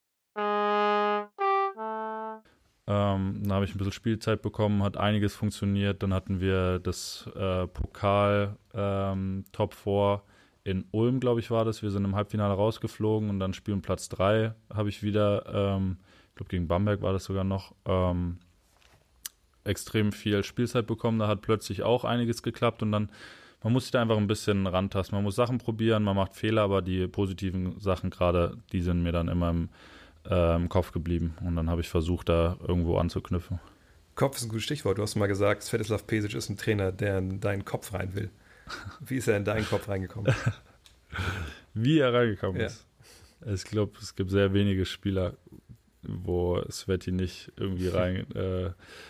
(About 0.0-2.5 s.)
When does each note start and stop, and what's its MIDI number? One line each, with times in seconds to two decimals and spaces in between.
0.37 1.20 56
1.40 1.66 67
1.77 2.35 57